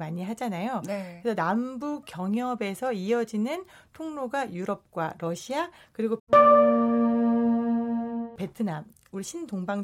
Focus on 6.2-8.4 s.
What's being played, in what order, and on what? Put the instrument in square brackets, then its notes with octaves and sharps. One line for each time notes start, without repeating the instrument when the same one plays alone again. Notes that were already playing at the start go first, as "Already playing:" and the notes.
[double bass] A#3 [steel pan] D5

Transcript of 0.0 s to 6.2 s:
많이 하잖아요. 네. 그래서 남북 경협에서 이어지는 통로가 유럽과 러시아 그리고